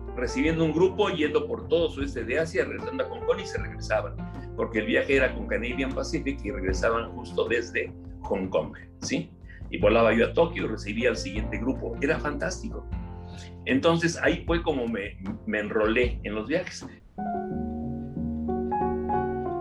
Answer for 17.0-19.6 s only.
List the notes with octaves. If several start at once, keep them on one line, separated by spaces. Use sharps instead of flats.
G#3 F#5
F5
F#4 F#5
D#2
C#3
D#2
F#3 F#4 F#5
G#5
D#2 F#4 F#5
G#5
C#3 F#4 F#5
F4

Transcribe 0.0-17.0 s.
recibiendo un grupo, yendo por todo sudeste de Asia, regresando a Hong Kong y se regresaban, porque el viaje era con Canadian Pacific y regresaban justo desde Hong Kong, ¿sí? Y volaba yo a Tokio, recibía al siguiente grupo, era fantástico. Entonces ahí fue como me, me enrolé en los viajes.